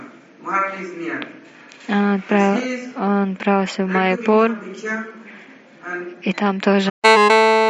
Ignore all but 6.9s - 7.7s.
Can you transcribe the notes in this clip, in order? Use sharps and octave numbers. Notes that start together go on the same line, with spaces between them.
A3
G#3
A3